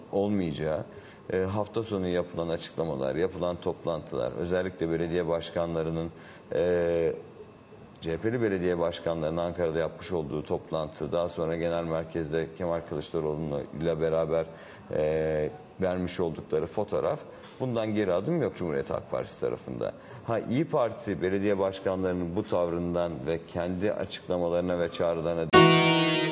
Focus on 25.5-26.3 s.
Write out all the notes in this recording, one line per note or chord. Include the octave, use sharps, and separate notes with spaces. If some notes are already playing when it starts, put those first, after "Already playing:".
E3 D#4 F#4 A#4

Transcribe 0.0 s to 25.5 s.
olmayacağı, e, hafta sonu yapılan açıklamalar, yapılan toplantılar, özellikle belediye başkanlarının e, CHP'li belediye başkanlarının Ankara'da yapmış olduğu toplantı, daha sonra genel merkezde Kemal Kılıçdaroğlu ile beraber e, vermiş oldukları fotoğraf, bundan geri adım yok Cumhuriyet Halk Partisi tarafında. Ha İyi Parti belediye başkanlarının bu tavrından ve kendi açıklamalarına ve çağrılarına